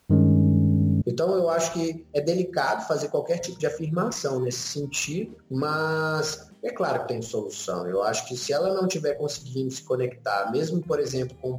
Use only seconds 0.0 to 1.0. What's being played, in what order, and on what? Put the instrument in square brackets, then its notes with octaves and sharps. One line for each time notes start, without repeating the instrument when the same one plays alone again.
[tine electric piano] G2 D#3 G#3 C#4